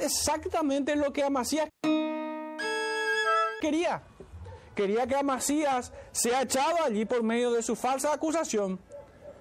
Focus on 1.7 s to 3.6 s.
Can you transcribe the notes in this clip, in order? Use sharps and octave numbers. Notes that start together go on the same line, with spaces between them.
B3 D#4
A4 G#6
E5